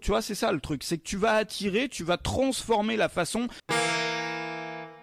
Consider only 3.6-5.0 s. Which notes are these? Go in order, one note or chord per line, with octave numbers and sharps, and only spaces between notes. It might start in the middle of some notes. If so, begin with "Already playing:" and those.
E3 A#3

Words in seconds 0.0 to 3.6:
Tu vois, c'est ça le truc. C'est que tu vas attirer, tu vas transformer la façon.